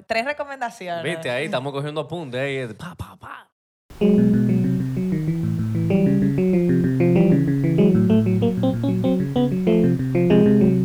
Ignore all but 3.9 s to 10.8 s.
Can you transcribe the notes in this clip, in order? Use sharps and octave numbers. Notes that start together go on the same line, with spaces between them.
F#3 G#3
B2
B2
F#3
C3
C3
F#3
D#3
E3
A2
A2
E3
F#3 G3
C#3
C#3
F#3
F3
C3
C3
F3
E3 G3
C#3
C#3
E3
F#3 G#3
A2
A2 A3
F#3
F#3 A#3
A#2
C4
A#2
C#4
F#3
F#3 C4
C#3
C#3 B3
F#3
F3 A3
C3
C3
F3
C3 G#3
C3
F#3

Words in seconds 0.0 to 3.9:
Tres recomendaciones. Viste, ahí estamos cogiendo apuntes. Ahí, pa, pa, pa.